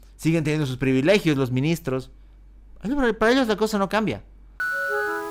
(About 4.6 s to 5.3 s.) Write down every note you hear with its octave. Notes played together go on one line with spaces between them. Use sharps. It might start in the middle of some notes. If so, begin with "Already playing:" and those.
Already playing: E6 F#6
C#5
G#4
E4